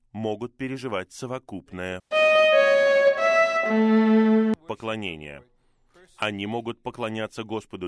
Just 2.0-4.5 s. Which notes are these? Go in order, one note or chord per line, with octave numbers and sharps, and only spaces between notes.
D#5
C#5
E5
A3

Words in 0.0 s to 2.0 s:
могут переживать совокупное